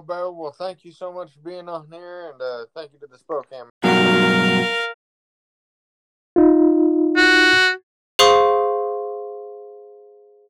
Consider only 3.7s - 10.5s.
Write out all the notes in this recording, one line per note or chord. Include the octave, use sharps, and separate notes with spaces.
G2 B2 F#3 A#4 F5
D#4 F4
F#4
G#4 C5 F5 C6 C#6 D#6